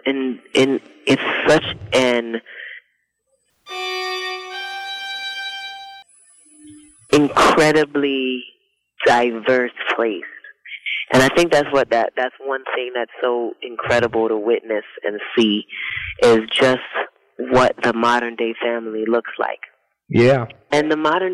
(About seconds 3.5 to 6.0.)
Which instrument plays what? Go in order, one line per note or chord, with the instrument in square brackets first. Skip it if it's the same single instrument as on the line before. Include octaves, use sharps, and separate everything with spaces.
[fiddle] F#4 D6
G5